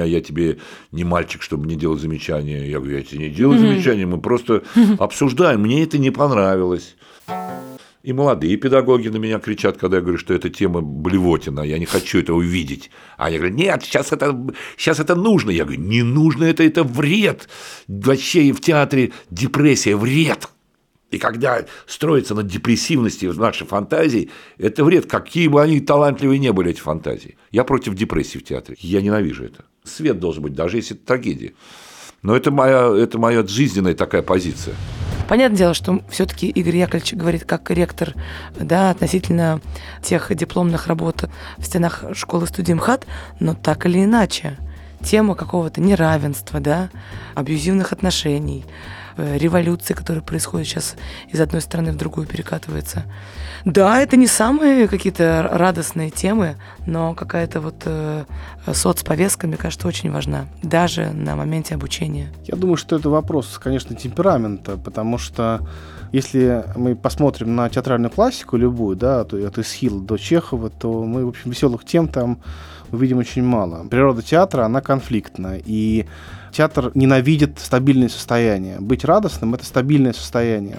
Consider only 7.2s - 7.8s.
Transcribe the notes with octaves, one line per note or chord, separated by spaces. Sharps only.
F#3 A3
C3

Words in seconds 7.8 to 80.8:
И молодые педагоги на меня кричат, когда я говорю, что эта тема блевотина, я не хочу это увидеть. А я говорю, нет, сейчас это, сейчас это нужно. Я говорю, не нужно это, это вред. Вообще в театре депрессия, вред. И когда строится на депрессивности нашей фантазии, это вред, какие бы они талантливые не были, эти фантазии. Я против депрессии в театре. Я ненавижу это. Свет должен быть, даже если это трагедия. Но это моя, это моя жизненная такая позиция. Понятное дело, что все-таки Игорь Яковлевич говорит как ректор да, относительно тех дипломных работ в стенах школы-студии МХАТ, но так или иначе тема какого-то неравенства, да, абьюзивных отношений, революции, которая происходит сейчас из одной страны в другую перекатывается. Да, это не самые какие-то радостные темы, но какая-то вот э, соцповестка, мне кажется, очень важна, даже на моменте обучения. Я думаю, что это вопрос, конечно, темперамента, потому что если мы посмотрим на театральную классику любую, да, от, от Исхила до Чехова, то мы, в общем, веселых тем там увидим очень мало. Природа театра, она конфликтна, и театр ненавидит стабильное состояние. Быть радостным– это стабильное состояние.